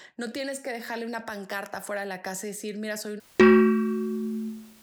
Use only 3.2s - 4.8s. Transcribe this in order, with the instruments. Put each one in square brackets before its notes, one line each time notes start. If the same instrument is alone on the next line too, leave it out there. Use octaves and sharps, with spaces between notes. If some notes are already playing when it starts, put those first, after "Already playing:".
[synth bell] A3 F#4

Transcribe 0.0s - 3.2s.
no tienes que dejarle una pancarta fuera de la casa y decir, mira, soy un